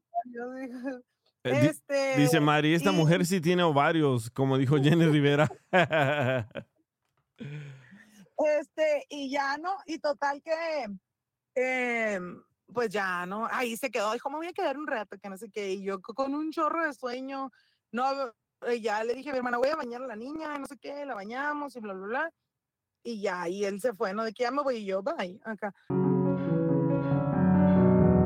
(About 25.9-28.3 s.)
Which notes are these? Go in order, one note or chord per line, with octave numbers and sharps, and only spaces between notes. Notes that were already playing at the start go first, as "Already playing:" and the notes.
Already playing: C#3 F#3
C#3
C#4
E3
C#3
C#4
D3
F#2
D4
B2
E2